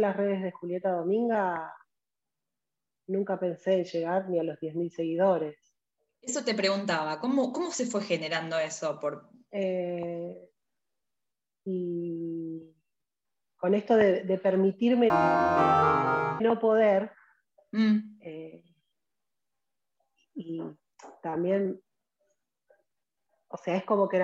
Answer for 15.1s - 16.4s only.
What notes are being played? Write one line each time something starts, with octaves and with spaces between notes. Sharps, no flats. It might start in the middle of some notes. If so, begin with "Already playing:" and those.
Already playing: E3 D#4 F4
F2
F2
D#3 G4 A4
D#3
G#4 A#4
C3
G#4 A#4
D#3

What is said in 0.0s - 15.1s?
las redes de Julieta Dominga, nunca pensé en llegar ni a los 10.000 seguidores. Eso te preguntaba, ¿cómo, cómo se fue generando eso? Por... Eh, y con esto de permitirme